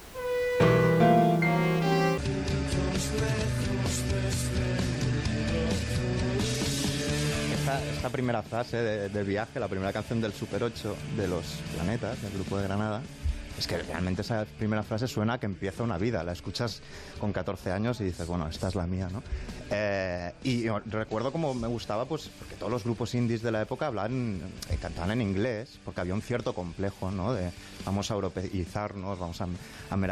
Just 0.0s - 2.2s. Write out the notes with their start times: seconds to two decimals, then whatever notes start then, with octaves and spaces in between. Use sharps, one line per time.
0.17 B4
0.60 B1 E3 G3 A#4
1.00 A3 A#3 F4
1.42 F3 F#3 A#3 C7
1.82 C4 C#4 G4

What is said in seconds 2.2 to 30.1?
Esta, primera frase de, de, viaje, la primera canción del Super 8 de los planetas, del grupo de Granada, es que realmente esa primera frase suena que empieza una vida. La escuchas con 14 años y dices, bueno, esta es la mía, ¿no? Eh, y recuerdo como me gustaba, pues, porque todos los grupos indies de la época hablaban, eh, cantaban en inglés, porque había un cierto complejo, ¿no? De vamos a europeizarnos, vamos a